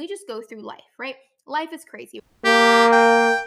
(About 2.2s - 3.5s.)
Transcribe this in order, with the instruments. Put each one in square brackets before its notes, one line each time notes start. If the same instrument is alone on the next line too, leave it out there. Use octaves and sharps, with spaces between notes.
[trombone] A#3 [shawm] G4
[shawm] G5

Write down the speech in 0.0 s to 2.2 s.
we just go through life right life is crazy.